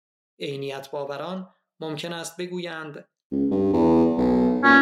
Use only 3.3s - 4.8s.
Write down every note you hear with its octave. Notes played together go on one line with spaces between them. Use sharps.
C#2
G2
E2
B1
A#2 C#4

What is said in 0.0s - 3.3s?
عینیت باوران ممکن است بگویند